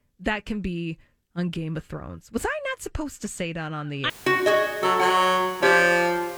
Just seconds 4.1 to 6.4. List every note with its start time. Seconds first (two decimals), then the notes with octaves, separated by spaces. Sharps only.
4.26 F#4
4.46 F#4 G#4 D#5
4.83 F#3 A4
5.00 F#3 F#5
5.62 F3 G4 C#5